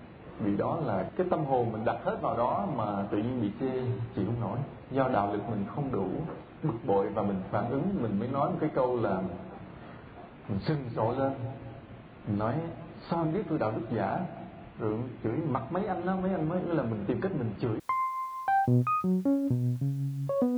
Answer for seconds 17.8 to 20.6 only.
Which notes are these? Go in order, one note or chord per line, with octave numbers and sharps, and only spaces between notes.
C6
G5
B2
D#6
F#3
C#4
B2
C#3
C#5
B3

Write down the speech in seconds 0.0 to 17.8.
Vì đó là cái tâm hồn mình đặt hết vào đó mà tự nhiên bị chê, chịu không nổi. Do đạo lực mình không đủ bực bội và mình phản ứng, mình mới nói một cái câu là mình sưng sộ lên. Mình nói, sao anh biết tôi đạo đức giả? Rồi chửi, mặt mấy anh đó, mấy anh mới là mình tìm cách mình chửi